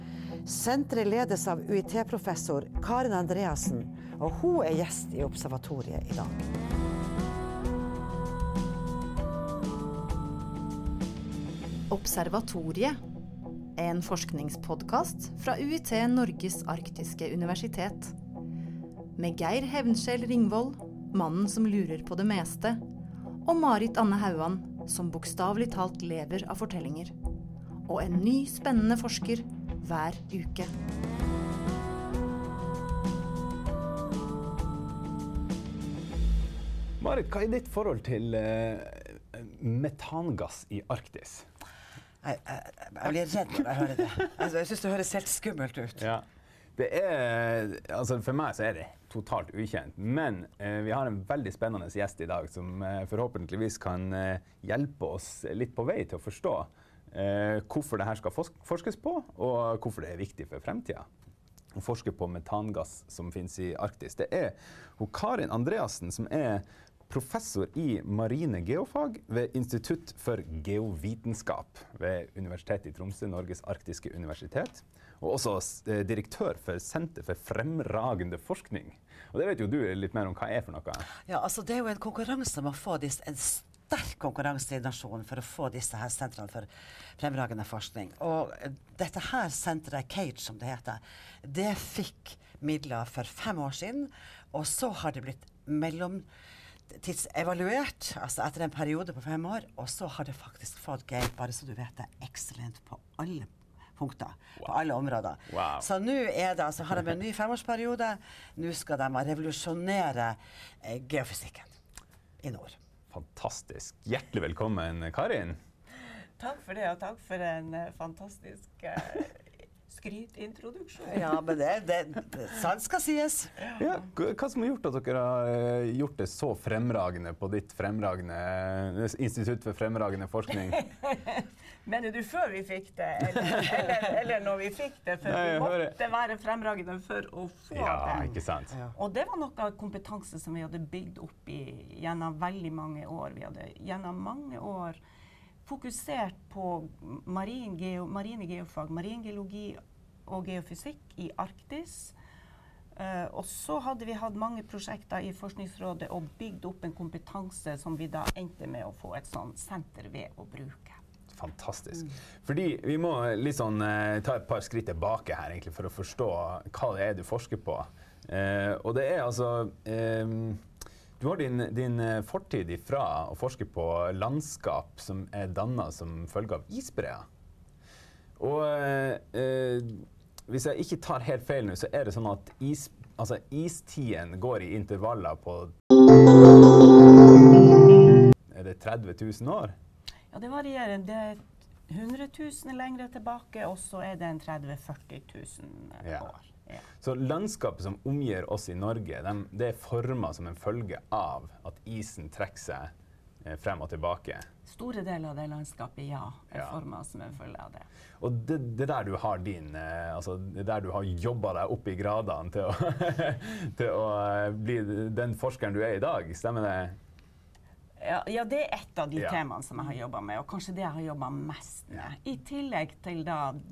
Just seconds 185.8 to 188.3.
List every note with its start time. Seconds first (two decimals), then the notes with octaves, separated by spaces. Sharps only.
185.90 C4 G4
186.08 C3 F4 A4
186.26 C4 G4 B4
186.41 B4
186.44 C4 F4 A4
186.62 C4 G4 B4
186.73 A4
186.81 C4 G4
186.98 C3 F4
187.08 G4
187.17 C3 F4 A4
187.27 A4
187.35 D3 G4
187.53 G3 F4
187.67 F4
187.71 D3 G4
187.89 G3
188.08 B2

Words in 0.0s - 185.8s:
Senteret ledes av UiT-professor Karin Andreassen, og hun er gjest i Observatoriet i dag. Observatoriet er en forskningspodkast fra UiT Norges arktiske universitet med Geir Hevnskjell Ringvold, mannen som lurer på det meste, og Marit Anne Hauan, som bokstavelig talt lever av fortellinger. Og en ny, spennende forsker hver uke. Marit, hva er ditt forhold til uh, metangass i Arktis? Jeg, jeg, jeg, blir redd når jeg hører det. Altså, jeg syns det høres helt skummelt ut. Ja. Det er, altså For meg så er det totalt ukjent. Men eh, vi har en veldig spennende gjest i dag som eh, forhåpentligvis kan eh, hjelpe oss litt på vei til å forstå eh, hvorfor det her skal forskes på, og hvorfor det er viktig for fremtida. Å forske på metangass som finnes i Arktis. Det er hun Karin Andreassen som er professor i marine geofag ved Institutt for geovitenskap ved Universitetet i Tromsø, Norges arktiske universitet. Og også eh, direktør for Senter for fremragende forskning. Og det vet jo du litt mer om hva er for noe? Ja, altså Det er jo en konkurranse om å få disse, en sterk konkurranse i nasjonen for å få disse her sentrene for fremragende forskning. Og eh, dette her senteret, CAGE som det heter, det fikk midler for fem år siden. Og så har det blitt mellom tidsevaluert, altså etter en periode på fem år, og så har det faktisk fått Geir, bare så du vet det, excellent på alle punkter. Wow. På alle områder. Wow. Så nå er det, altså, har de en ny femårsperiode. Nå skal de revolusjonere eh, geofysikken i nord. Fantastisk. Hjertelig velkommen, Karin. Takk for det, og takk for en uh, fantastisk uh, skrytintroduksjon. Ja, men det, det, det sant skal sies. Ja, hva som har gjort at dere har eh, gjort det så fremragende på ditt fremragende eh, institutt for fremragende forskning? Mener du før vi fikk det, eller, eller, eller når vi fikk det? For vi måtte være fremragende for å få ja, det. Ikke sant? Ja. Og det var noe kompetanse som vi hadde bygd opp i, gjennom veldig mange år. Vi hadde gjennom mange år fokusert på marin geo, marine geofag, maringeologi og geofysikk i Arktis. Uh, og så hadde vi hatt mange prosjekter i Forskningsrådet og bygd opp en kompetanse som vi da endte med å få et sånt senter ved å bruke. Fantastisk. Fordi vi må liksom, uh, ta et par skritt tilbake her egentlig, for å forstå hva det er du forsker på. Uh, og det er altså um, du har din, din, fortid ifra å forske på landskap som er danna som følge av isbreer. Og eh, hvis jeg ikke tar helt feil nå, så er det sånn at is, altså istiden går i intervaller på